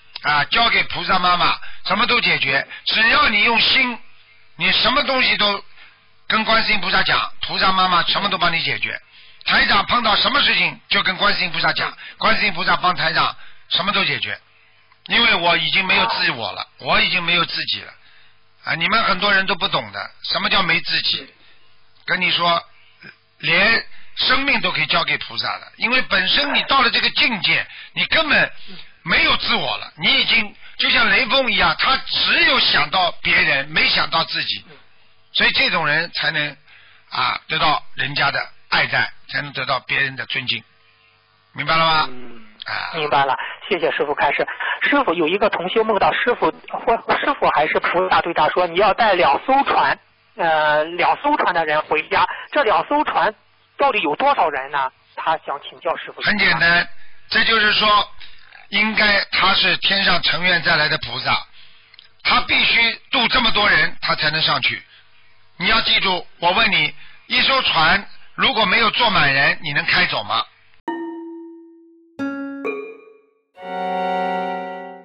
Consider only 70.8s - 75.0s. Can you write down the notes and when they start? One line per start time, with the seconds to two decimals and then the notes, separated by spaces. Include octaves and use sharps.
70.88 E4
72.19 C#4
72.65 G#4 A4
73.61 F#3 C4 G4 A#4 C#5 F#5